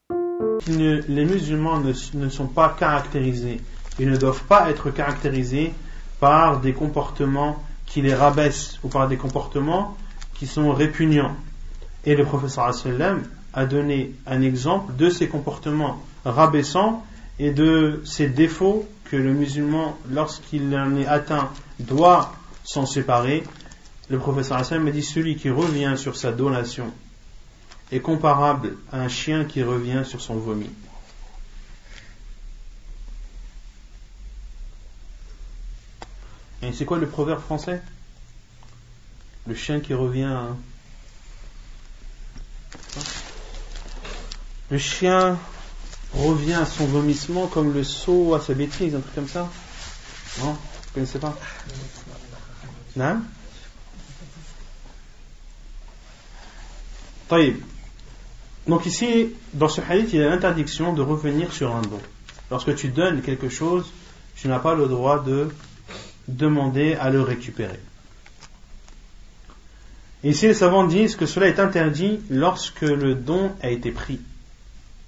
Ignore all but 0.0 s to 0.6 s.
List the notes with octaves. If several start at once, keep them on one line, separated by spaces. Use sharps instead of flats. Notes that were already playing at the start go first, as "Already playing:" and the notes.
F4
A3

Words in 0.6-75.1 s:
les musulmans ne, sont pas caractérisés. Ils ne doivent pas être caractérisés par des comportements qui les rabaissent ou par des comportements qui sont répugnants. Et le professeur a donné un exemple de ces comportements rabaissants et de ces défauts que le musulman, lorsqu'il en est atteint, doit s'en séparer, le professeur Hassan me dit celui qui revient sur sa donation est comparable à un chien qui revient sur son vomi. Et c'est quoi le proverbe français? Le chien qui revient. Le chien revient à son vomissement comme le seau à sa bêtise, un truc comme ça. Non? Vous ne connaissez pas? Non? Donc ici, dans ce hadith, il y a l'interdiction de revenir sur un don. Lorsque tu donnes quelque chose, tu n'as pas le droit de demander à le récupérer. Ici, les savants disent que cela est interdit lorsque le don a été pris.